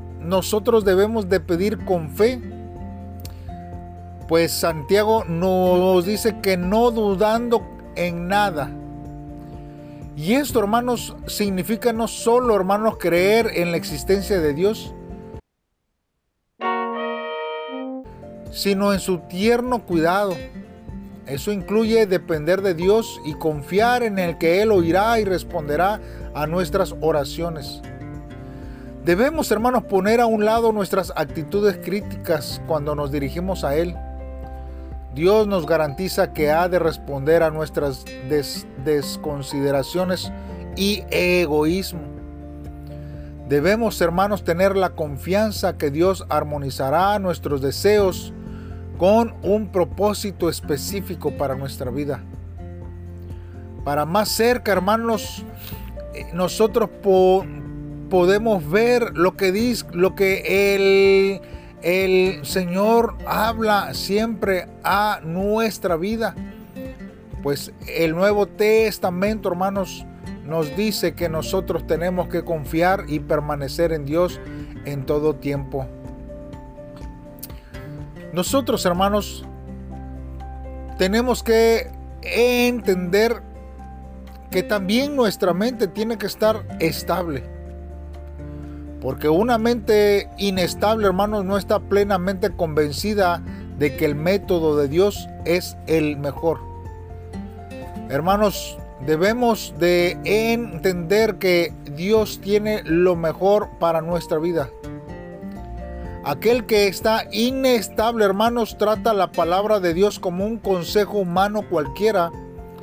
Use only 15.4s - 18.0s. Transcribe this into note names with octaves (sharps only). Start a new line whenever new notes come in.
A#3 F#4 C#5 F5 A#5
A#4 D#5
C4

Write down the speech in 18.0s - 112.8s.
sino en su tierno cuidado. Eso incluye depender de Dios y confiar en el que Él oirá y responderá a nuestras oraciones. Debemos, hermanos, poner a un lado nuestras actitudes críticas cuando nos dirigimos a Él. Dios nos garantiza que ha de responder a nuestras desconsideraciones y egoísmo. Debemos, hermanos, tener la confianza que Dios armonizará nuestros deseos con un propósito específico para nuestra vida. Para más cerca, hermanos, eh, nosotros podemos ver lo que dice, lo que el, el Señor habla siempre a nuestra vida. Pues el Nuevo Testamento, hermanos, nos dice que nosotros tenemos que confiar y permanecer en Dios en todo tiempo. Nosotros, hermanos, tenemos que entender que también nuestra mente tiene que estar estable. Porque una mente inestable, hermanos, no está plenamente convencida de que el método de Dios es el mejor. Hermanos, debemos de entender que Dios tiene lo mejor para nuestra vida. Aquel que está inestable, hermanos, trata la palabra de Dios como un consejo humano cualquiera